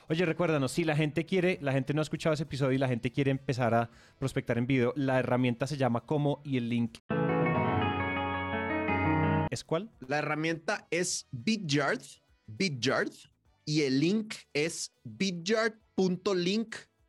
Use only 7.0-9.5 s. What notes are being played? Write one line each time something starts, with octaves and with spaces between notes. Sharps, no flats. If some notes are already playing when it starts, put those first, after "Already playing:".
C#3 E3 A3
C#3 E3 F#4
B2 D#3 F#4
G#2 B2
F#2 A2 A3
F#2 G#4
C#5
G#4
C#5
A3
D#4
F#2 G#4
D#3
G#3